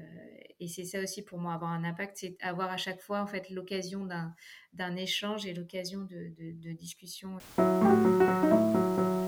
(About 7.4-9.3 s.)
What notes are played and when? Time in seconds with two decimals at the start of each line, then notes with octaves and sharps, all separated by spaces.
7.58 F#3 E4
7.82 A2 G4
7.89 F#4
8.05 F#3
8.20 F#4
8.28 F#3
8.43 D#4
8.51 A2 E4
8.74 F#3
8.98 F#3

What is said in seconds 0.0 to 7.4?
et c'est ça aussi pour moi, avoir un impact, c'est avoir à chaque fois en fait l'occasion d'un, d'un échange et l'occasion de, de, de, discussion.